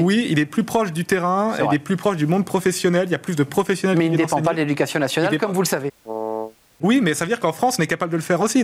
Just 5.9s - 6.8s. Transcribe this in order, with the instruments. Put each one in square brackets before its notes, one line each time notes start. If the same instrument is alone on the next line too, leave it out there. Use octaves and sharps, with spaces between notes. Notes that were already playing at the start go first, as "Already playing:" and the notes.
[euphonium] A2